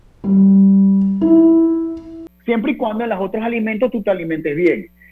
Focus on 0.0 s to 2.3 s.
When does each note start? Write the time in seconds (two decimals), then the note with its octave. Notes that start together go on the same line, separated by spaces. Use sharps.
0.24 G3
1.21 E4